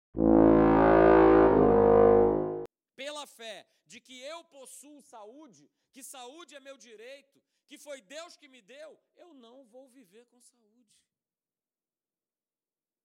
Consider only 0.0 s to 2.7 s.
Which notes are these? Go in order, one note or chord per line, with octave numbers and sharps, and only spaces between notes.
A1
G#1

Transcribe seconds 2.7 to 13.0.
pela fé de que eu possuo saúde, que saúde é meu direito, que foi Deus que me deu, eu não vou viver com saúde.